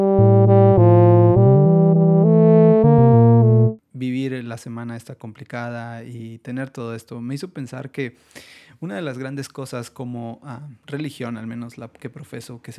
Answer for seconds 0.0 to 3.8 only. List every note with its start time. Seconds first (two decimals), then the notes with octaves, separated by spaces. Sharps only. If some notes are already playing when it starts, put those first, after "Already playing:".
Already playing: G3
0.18 A2
0.48 G3
0.77 A2 F3
1.36 A#2 G3
1.46 C3
1.56 D3
1.66 E3
1.96 G3
2.24 A3
2.84 D3 A#3
2.98 C3
3.13 A#2
3.43 A3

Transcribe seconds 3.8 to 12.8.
vivir la semana esta complicada y tener todo esto me hizo pensar que una de las grandes cosas como ah, religión, al menos la que profeso, que es